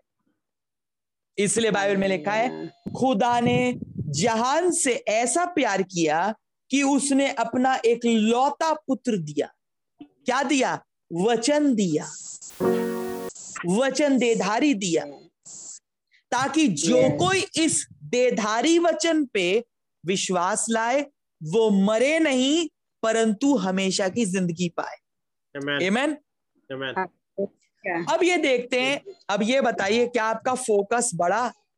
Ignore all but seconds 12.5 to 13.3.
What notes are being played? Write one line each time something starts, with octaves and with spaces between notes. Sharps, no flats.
F#3 A#3 F#4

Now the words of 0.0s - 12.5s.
इसलिए बाइबल में लिखा है खुदा ने जहान से ऐसा प्यार किया कि उसने अपना एक लौता पुत्र दिया। क्या दिया? वचन दिया।